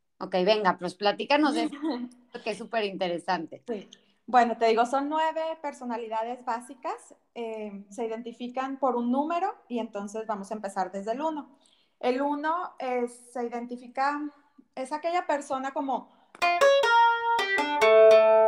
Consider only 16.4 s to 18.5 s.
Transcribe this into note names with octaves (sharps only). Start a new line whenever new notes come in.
F4
C#5
A#4
G4
D4
A3
A3